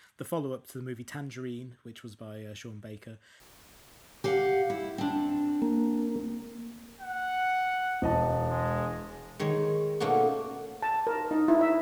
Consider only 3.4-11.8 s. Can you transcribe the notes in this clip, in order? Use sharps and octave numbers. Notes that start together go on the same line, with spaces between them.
G4 F5 F#5
E4
C4 D4
A#3
F#5
E1 D#5 A5
G#3
D#3 G#3 C#5
B2 A3 A#3 C#4 D#4 F#4
A5
A#4
D#4
E4
E5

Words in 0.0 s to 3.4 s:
the follow up to the movie Tangerine, which was by uh, Sean Baker.